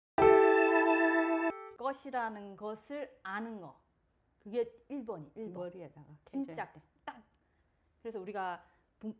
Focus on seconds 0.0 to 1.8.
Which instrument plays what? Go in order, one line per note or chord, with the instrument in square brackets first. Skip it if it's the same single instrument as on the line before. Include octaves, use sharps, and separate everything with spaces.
[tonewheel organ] E4 A5 [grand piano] G4 A4